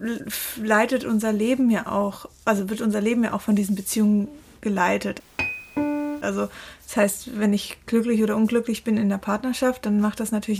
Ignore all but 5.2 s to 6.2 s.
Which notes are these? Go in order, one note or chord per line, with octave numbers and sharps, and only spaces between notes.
D#7
D4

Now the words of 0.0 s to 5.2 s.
leitet unser Leben ja auch, also wird unser Leben ja auch von diesen Beziehungen geleitet.